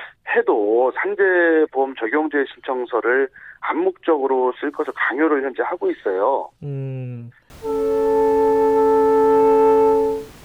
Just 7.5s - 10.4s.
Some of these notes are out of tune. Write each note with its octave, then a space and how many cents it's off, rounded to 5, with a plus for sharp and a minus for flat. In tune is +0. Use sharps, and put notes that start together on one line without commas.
C#4 +0 A4 +0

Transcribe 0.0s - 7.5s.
해도 산재보험 적용제 신청서를 암묵적으로 쓸 것을 강요를 현재 하고 있어요. 음,